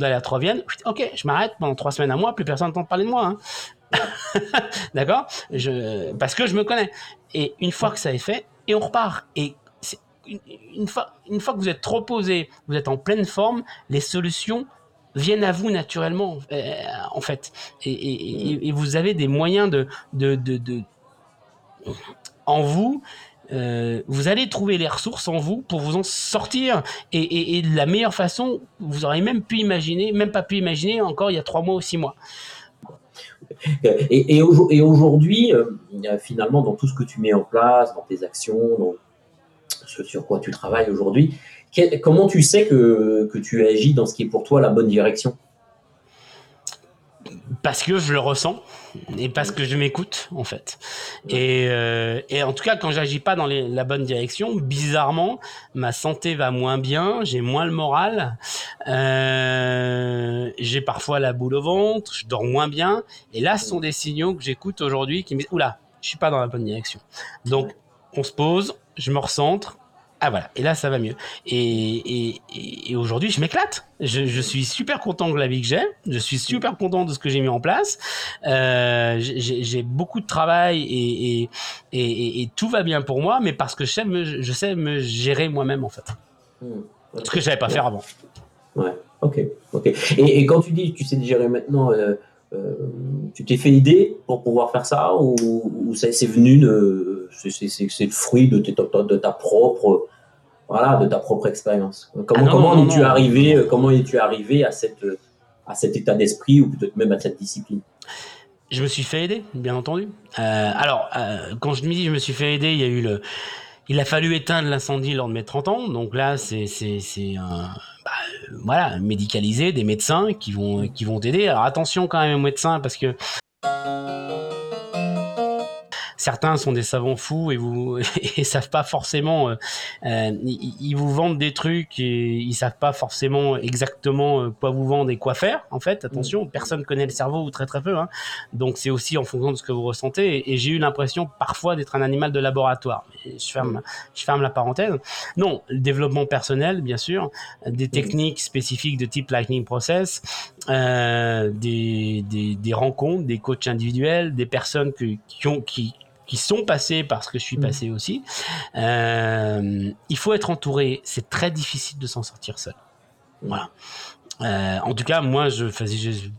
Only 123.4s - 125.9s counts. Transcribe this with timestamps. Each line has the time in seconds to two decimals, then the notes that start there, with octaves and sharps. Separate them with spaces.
123.63 C#3 C#5 F5
123.85 C#3
124.07 F#3
124.29 D#3
124.51 D#4
124.72 A3
124.93 F3 C5 D#5
125.16 D#4
125.37 A#3
125.59 D#4